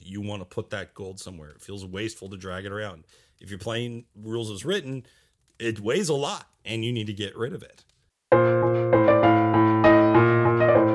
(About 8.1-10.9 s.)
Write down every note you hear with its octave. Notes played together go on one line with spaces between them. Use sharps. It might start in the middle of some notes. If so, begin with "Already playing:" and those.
A#2 C5
A#2
A2 C5
D5
A2 F5
A2
A2 D#5
A#2
A#2
D#5
D5
A2 C5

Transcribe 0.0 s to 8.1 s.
You want to put that gold somewhere. It feels wasteful to drag it around. If you're playing rules as written, it weighs a lot and you need to get rid of it.